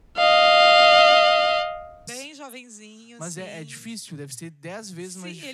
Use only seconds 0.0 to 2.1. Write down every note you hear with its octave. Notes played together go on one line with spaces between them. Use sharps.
D#5 F5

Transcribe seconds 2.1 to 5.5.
Bem jovenzinho, Mas é, é difícil, deve ser dez vezes mais Sim, difícil.